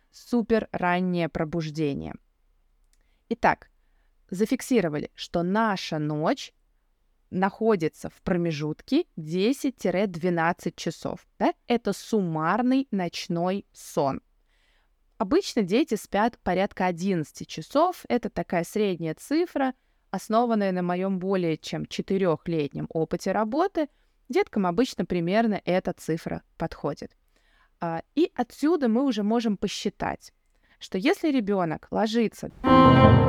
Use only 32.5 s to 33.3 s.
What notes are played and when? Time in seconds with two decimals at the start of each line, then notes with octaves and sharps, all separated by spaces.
32.66 E2 C4
32.84 F1
33.04 E1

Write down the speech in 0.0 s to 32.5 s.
супер раннее пробуждение. Итак, зафиксировали, что наша ночь находится в промежутке 10-12 часов. Да? Это суммарный ночной сон. Обычно дети спят порядка 11 часов. Это такая средняя цифра, основанная на моем более чем четырехлетнем опыте работы. Деткам обычно примерно эта цифра подходит. А, и отсюда мы уже можем посчитать, что если ребенок ложится,